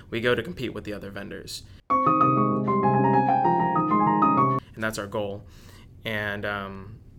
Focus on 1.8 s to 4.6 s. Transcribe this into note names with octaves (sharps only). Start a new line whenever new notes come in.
C4 C#6
D#3 D#6
C3 D#6
G#3 C#6
C3
G3 C6
C3 G#5
G#5
C#4
A#5
C4 G#5
C4 G5
F3 A#5
F3 A#5
D#3 D#6
G#3 C6
G#5
D#3 A#5
C#4 D#6
C3 C#6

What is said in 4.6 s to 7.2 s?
and that's our goal. And um,